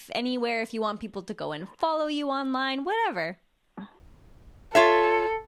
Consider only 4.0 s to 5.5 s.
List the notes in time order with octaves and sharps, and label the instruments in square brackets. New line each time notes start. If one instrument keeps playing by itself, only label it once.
[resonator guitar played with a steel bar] F4 C#5 E5 [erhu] A4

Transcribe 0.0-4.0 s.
anywhere if you want people to go and follow you online, whatever.